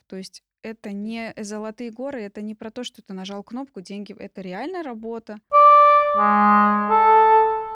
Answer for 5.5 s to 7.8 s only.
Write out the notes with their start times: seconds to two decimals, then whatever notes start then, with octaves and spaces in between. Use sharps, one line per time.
5.53 D5
6.17 G#3
6.90 A4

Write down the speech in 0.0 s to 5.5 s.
То есть это не золотые горы, это не про то, что ты нажал кнопку, деньги, это реальная работа.